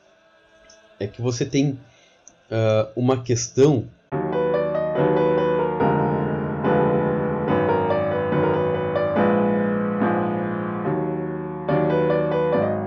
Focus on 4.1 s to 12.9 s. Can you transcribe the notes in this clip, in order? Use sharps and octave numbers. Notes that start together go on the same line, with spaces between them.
D#2 D#3 F#3
B4
D5
D#5
D#2 D#3 F#3 B4
B4
B4
A#4
F1 D#2 D3 F3 G#3 A#4
F1 D#2 D3 F3 G#3 B4
G#1 F#2 D#3 B4
A#4
D5
B4
G#1 F#2 D#3 B4
A#4
B4
B4
D5
A#1 G#2 F3 G#3 B4
A#1 G#2 F3 G#3
D#2 D#3 F#3
D#2 D#3 F#3 D5
B4
D5
B4
G#1 G#2 F#3 D5
D#5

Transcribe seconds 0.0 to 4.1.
é que você tem uh, uma questão